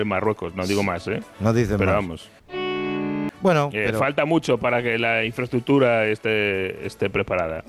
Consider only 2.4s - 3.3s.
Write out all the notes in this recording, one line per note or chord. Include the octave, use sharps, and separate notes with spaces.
D3 G#3 D4 F#4